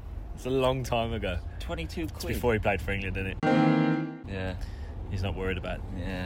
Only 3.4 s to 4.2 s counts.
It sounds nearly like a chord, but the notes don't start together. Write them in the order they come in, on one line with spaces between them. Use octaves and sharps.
D#3 C4 A#3 E3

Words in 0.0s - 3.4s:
It's a long time ago. 22 It's quid. before he played for England, isn't it?